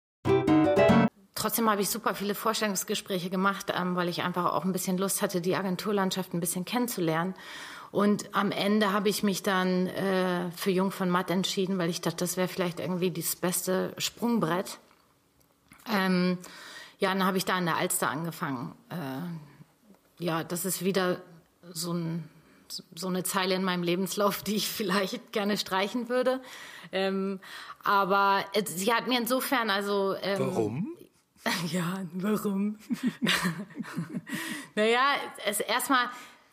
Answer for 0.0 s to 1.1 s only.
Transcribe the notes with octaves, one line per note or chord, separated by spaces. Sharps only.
C3 E4 G4
D3 D#4
F#4 D5
C3 G#4 A#4 D5 E5
C#3 F#3 A3 A#3 D4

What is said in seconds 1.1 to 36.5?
Trotzdem habe ich super viele Vorstellungsgespräche gemacht, ähm, weil ich einfach auch ein bisschen Lust hatte, die Agenturlandschaft ein bisschen kennenzulernen. Und am Ende habe ich mich dann äh, für Jung von Matt entschieden, weil ich dachte, das wäre vielleicht irgendwie das beste Sprungbrett. Ähm, ja, dann habe ich da in der Alster angefangen. Äh, ja, das ist wieder so, ein, so eine Zeile in meinem Lebenslauf, die ich vielleicht gerne streichen würde. Ähm, aber sie hat mir insofern also. Ähm, Warum? Ja, warum? naja, es erstmal,